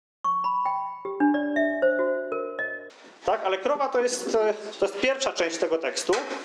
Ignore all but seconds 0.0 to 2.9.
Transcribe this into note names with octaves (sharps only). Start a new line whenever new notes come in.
C#6
B5
G5
G4
D4
D5
E5
C5
F#4
A#4
D#5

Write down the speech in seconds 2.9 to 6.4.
Tak, ale krowa to jest, e, to jest pierwsza część tego tekstu.